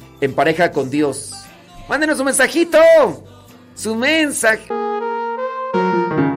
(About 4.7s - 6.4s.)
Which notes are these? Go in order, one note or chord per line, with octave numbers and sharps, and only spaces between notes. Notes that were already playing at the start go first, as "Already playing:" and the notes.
Already playing: A#3 G#4
A#4
C5
F#3 A#4
F3
D#3
C#3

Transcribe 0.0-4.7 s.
en pareja con Dios. Mándenos un mensajito. Su mensaje.